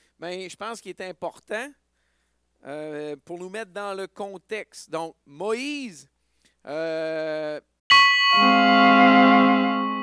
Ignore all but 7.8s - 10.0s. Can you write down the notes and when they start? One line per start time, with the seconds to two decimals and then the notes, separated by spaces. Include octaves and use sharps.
7.90 C#6 B6 F#7
8.37 G#3 C4 F5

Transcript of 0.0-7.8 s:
Bien, je pense qu'il est important euh, pour nous mettre dans le contexte. Donc, Moïse euh,